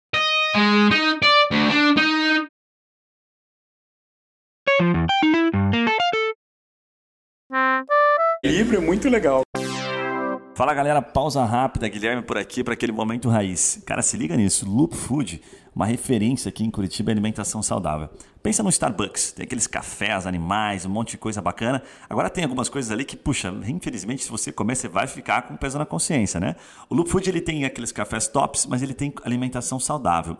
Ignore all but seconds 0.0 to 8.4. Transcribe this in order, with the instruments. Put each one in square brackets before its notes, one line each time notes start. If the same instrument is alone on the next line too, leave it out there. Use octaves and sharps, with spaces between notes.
[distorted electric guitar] D#5
G#3
D#4
D5
D2
D4
D#4
[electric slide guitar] C#5
F3
E2
G5
D#4
E4
G2
A#3
A4
F5
A4
[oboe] C4
D5
E5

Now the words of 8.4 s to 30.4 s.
equilíbrio é muito legal. Fala galera, pausa rápida, Guilherme por aqui para aquele momento raiz. Cara, se liga nisso, Loop Food, uma referência aqui em Curitiba em alimentação saudável. Pensa no Starbucks, tem aqueles cafés, animais, um monte de coisa bacana. Agora tem algumas coisas ali que, puxa, infelizmente se você comer você vai ficar com peso na consciência, né? O Loop Food ele tem aqueles cafés tops, mas ele tem alimentação saudável.